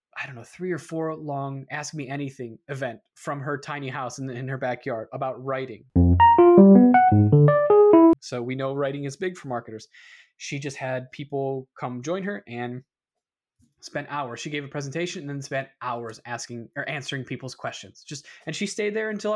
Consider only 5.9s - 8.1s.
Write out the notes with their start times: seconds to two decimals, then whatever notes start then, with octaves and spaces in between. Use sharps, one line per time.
5.96 F2
6.20 A#5
6.38 F4
6.58 G3
6.75 B3
6.94 F#5
7.12 G#2
7.33 D3
7.48 D5
7.70 G#4
7.93 E4